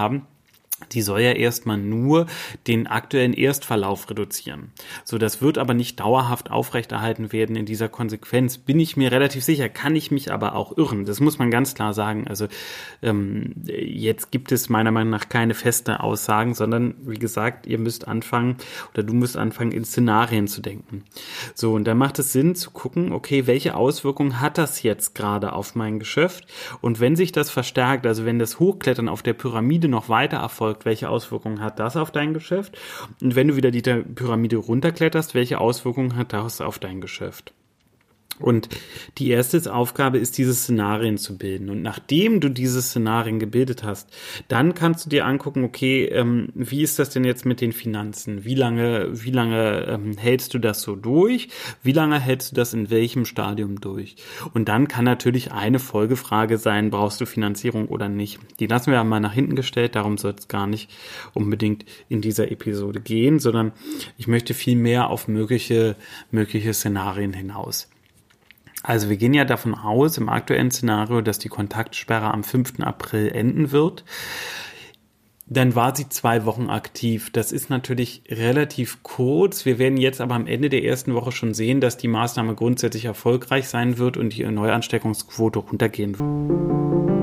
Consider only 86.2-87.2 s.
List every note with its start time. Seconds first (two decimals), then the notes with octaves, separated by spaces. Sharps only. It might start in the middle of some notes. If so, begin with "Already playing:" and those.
Already playing: D3
86.50 F3
86.70 D3
86.92 F3
87.08 G3